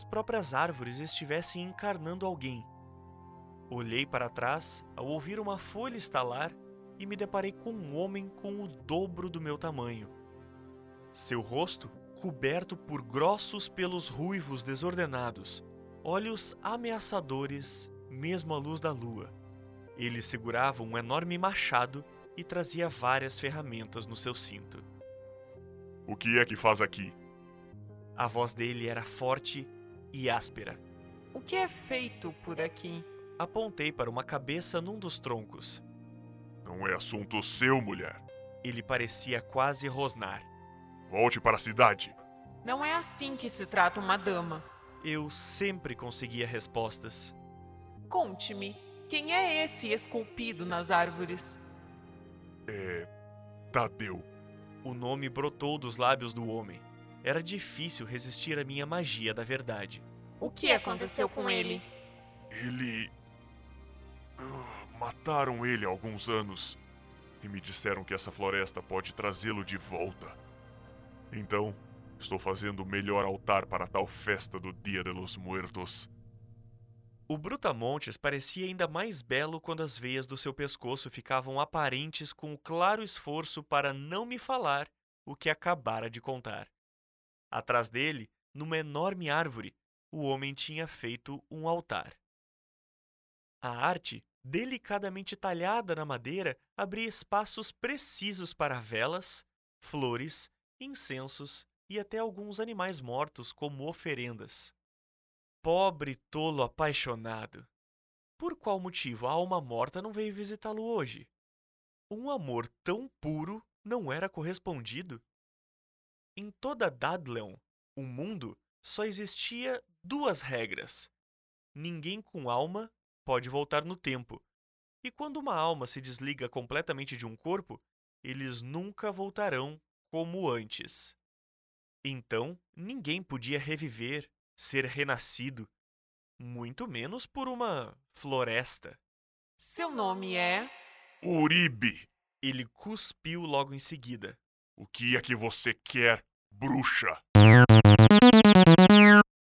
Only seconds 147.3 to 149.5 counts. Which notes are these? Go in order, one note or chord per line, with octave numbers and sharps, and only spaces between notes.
G#2
A2
B2
A2
G#2
A2
G#3
B3
A3
G#3
F#3
E3
F#3
G#3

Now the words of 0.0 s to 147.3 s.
próprias árvores estivessem encarnando alguém. Olhei para trás ao ouvir uma folha estalar e me deparei com um homem com o dobro do meu tamanho. Seu rosto coberto por grossos pelos ruivos desordenados, olhos ameaçadores, mesmo à luz da lua. Ele segurava um enorme machado e trazia várias ferramentas no seu cinto. O que é que faz aqui? A voz dele era forte e áspera. O que é feito por aqui? Apontei para uma cabeça num dos troncos. Não é assunto seu, mulher. Ele parecia quase rosnar. Volte para a cidade. Não é assim que se trata uma dama. Eu sempre conseguia respostas. Conte-me, quem é esse esculpido nas árvores? É. Tadeu. O nome brotou dos lábios do homem. Era difícil resistir à minha magia da verdade. O que aconteceu com ele? Ele. Ah, Mataram ele há alguns anos e me disseram que essa floresta pode trazê-lo de volta. Então, estou fazendo o melhor altar para tal festa do Dia de los Muertos. O Brutamontes parecia ainda mais belo quando as veias do seu pescoço ficavam aparentes com o claro esforço para não me falar o que acabara de contar. Atrás dele, numa enorme árvore, o homem tinha feito um altar. A arte, delicadamente talhada na madeira, abria espaços precisos para velas, flores, incensos e até alguns animais mortos como oferendas. Pobre tolo apaixonado! Por qual motivo a alma morta não veio visitá-lo hoje? Um amor tão puro não era correspondido? Em toda Dadleon, o mundo, só existia duas regras. Ninguém com alma pode voltar no tempo. E quando uma alma se desliga completamente de um corpo, eles nunca voltarão como antes. Então, ninguém podia reviver, ser renascido, muito menos por uma floresta. Seu nome é. Uribe! Ele cuspiu logo em seguida. O que é que você quer, bruxa?